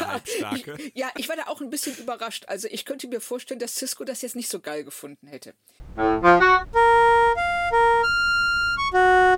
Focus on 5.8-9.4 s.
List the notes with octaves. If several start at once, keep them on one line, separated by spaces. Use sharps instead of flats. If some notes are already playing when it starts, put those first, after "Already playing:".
A2
F3
F#4
A#4
F5
A#4
F6
C#6
F#4